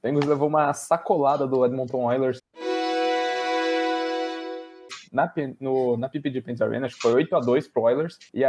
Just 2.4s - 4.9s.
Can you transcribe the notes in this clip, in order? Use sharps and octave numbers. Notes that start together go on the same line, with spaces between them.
E4 F#4 B4 F#5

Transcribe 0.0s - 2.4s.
Penguins levou uma sacolada do Edmonton Oilers